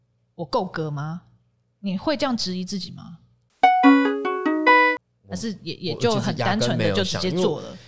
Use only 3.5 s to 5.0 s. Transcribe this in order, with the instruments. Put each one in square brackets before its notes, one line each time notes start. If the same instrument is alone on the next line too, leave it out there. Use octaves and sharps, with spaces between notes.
[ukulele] F#5
[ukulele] C#4 [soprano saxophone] B4
[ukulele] G#4
F#4
D#4
[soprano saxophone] B4 [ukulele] B5